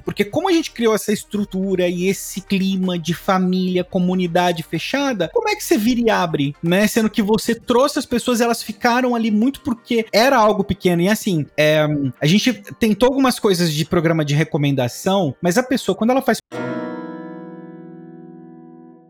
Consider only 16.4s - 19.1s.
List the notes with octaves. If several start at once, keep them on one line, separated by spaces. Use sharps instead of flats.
E3 F#3 A#3 B3 D#4 E4